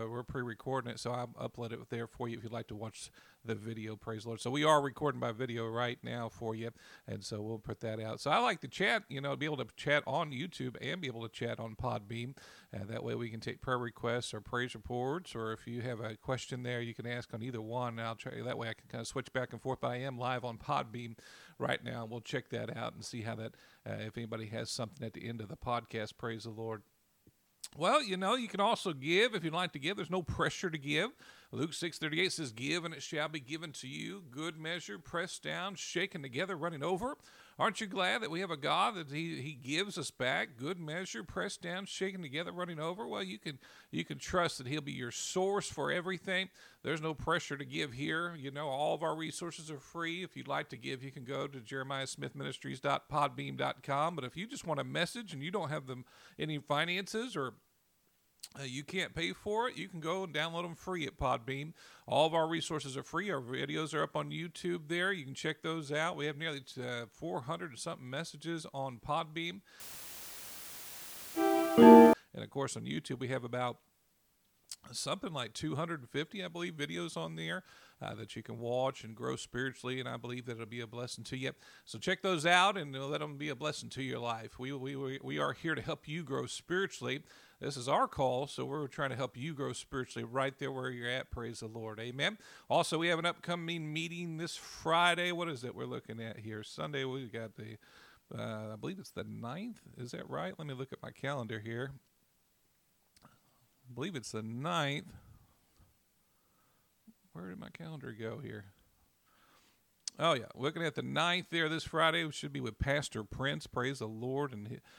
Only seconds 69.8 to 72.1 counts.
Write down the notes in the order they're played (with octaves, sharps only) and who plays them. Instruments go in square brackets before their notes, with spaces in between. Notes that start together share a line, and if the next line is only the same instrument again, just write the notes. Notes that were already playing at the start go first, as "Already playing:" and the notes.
[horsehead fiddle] E4 G4
[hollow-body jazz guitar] A#3 E4 [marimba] D#4 F#4 A5 [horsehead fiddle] G4 D5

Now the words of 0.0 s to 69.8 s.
But we're pre-recording it, so I'll upload it there for you if you'd like to watch the video. Praise the Lord. So we are recording by video right now for you, and so we'll put that out. So I like to chat, you know, be able to chat on YouTube and be able to chat on Podbean. and that way we can take prayer requests or praise reports, or if you have a question there, you can ask on either one. And I'll try that way I can kind of switch back and forth. But I am live on Podbean right now. We'll check that out and see how that, uh, if anybody has something at the end of the podcast, praise the Lord. Well, you know, you can also give if you'd like to give. There's no pressure to give. Luke 6:38 says, "Give and it shall be given to you, good measure, pressed down, shaken together, running over." Aren't you glad that we have a God that he, he gives us back good measure, pressed down, shaken together, running over? Well, you can you can trust that he'll be your source for everything. There's no pressure to give here. You know, all of our resources are free. If you'd like to give, you can go to jeremiahsmithministries.podbean.com, but if you just want a message and you don't have them any finances or uh, you can't pay for it. You can go and download them free at Podbean. All of our resources are free. Our videos are up on YouTube there. You can check those out. We have nearly uh, 400 something messages on Podbean.